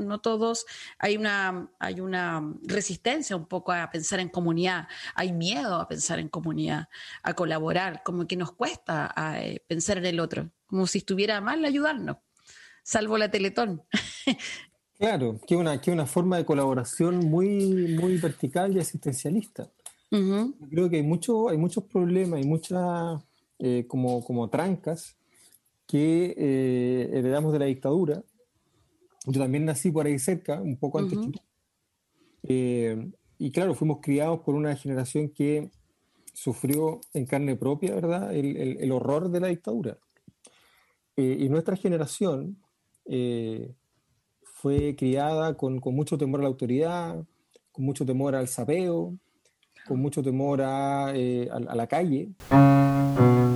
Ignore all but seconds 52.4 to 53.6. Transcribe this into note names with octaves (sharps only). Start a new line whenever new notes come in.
C#3
B2